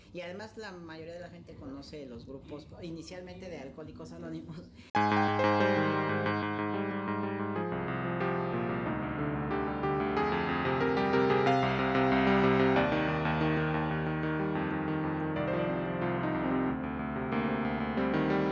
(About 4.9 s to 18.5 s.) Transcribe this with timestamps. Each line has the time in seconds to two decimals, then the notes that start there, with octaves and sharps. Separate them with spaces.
4.95 G#2 G#5
5.11 G#2
5.17 G5
5.28 G#2
5.39 G#2 C5
5.60 G3 C5
5.77 D#3
5.93 G3
6.09 G#2
6.26 G#2
6.42 G#2
6.59 G#2
6.74 G3
6.91 G3
7.08 G#2
7.23 G3
7.39 G#2
7.56 F3 G#4
7.72 C2
7.88 C2
8.05 F3
8.20 F3 G4
8.38 C2
8.53 A#2
8.69 C2
8.86 D2 D#4
9.02 D2
9.18 D3
9.35 D2
9.51 D3 G4
9.67 G3
9.83 D3 G4
10.00 D2
10.16 F2 G#4
10.32 F2
10.49 F2
10.65 C3
10.80 C3 A#4
10.97 G3 G4
11.13 C3 A#4
11.30 C3 G#4
11.46 C3 F5
11.63 C2
11.79 C3
11.95 C3
12.12 C2
12.27 G3
12.43 C3
12.59 C3
12.76 D#2 D5
12.92 D#3
13.08 D#2
13.25 D#2
13.41 D#3
13.57 D#3
13.74 D#2
13.91 D#2
14.06 D#3
14.23 D#3
14.39 G3
14.55 F2
14.71 D#3
14.88 D#3
15.03 F2
15.21 D#3
15.36 C2 D5
15.48 C5
15.53 F3
15.59 D5
15.69 C3
15.86 F3
16.01 C2 F4
16.18 F3
16.23 D#4
16.34 C2
16.44 C4
16.51 C3
16.67 D2
16.83 D2
16.99 D2
17.16 C3
17.32 D2 A#3
17.48 C3
17.65 D2
17.80 D2
17.97 G3 C4
18.14 D#3
18.30 G3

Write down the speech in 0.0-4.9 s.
Y además la mayoría de la gente conoce los grupos inicialmente de alcohólicos anónimos,